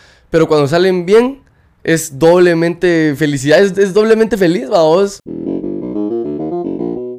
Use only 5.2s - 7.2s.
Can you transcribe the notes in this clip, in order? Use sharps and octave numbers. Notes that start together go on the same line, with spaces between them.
E1
F#1
G1
B1
G#2
A#2
D2
D#2
F3
F#1
A#1
B2